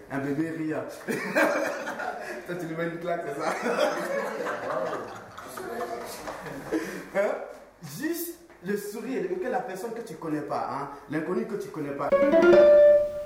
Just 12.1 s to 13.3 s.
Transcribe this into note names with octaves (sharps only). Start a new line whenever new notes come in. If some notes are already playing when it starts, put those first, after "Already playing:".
C#5
D4
E4
F4
D5